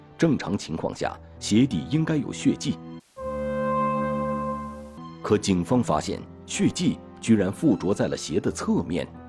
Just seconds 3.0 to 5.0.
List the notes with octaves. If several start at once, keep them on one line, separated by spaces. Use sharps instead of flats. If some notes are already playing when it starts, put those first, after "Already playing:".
D2 C5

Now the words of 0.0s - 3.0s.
正常情况下鞋底应该有血迹，